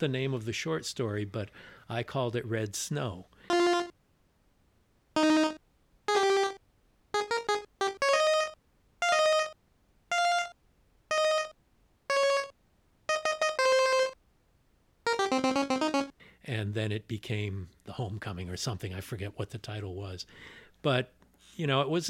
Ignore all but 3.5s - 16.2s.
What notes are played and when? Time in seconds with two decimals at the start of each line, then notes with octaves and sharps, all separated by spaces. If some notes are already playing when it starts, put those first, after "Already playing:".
Already playing: F4
5.16 D#4
6.08 G#4
6.16 G4
7.14 G#4
7.31 A#4
7.48 G#4
7.81 G4
8.02 C#5
8.13 D#5
9.02 F5
9.12 D#5
10.11 F5
11.11 D#5
12.10 C#5
13.09 D#5
13.26 D#5
13.42 D#5
13.59 C5
15.07 A#4
15.19 G4
15.32 C4
15.44 C4
15.56 C#4
15.69 C4
15.81 D#4
15.94 C#4